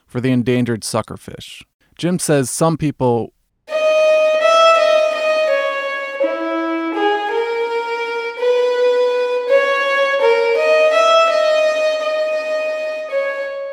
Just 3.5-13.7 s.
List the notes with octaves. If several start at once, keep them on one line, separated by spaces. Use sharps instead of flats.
D#5
E5
D#5
D#5
C#5
E4
G#4
A#4
B4
C#5
A#4
D#5
E5
D#5
D#5
C#5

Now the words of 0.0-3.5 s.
for the endangered suckerfish. Jim says some people